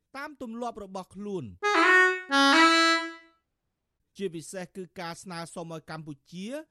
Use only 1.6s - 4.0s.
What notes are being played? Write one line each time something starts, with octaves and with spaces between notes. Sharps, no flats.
G#4
E4
F#4
C#4
E4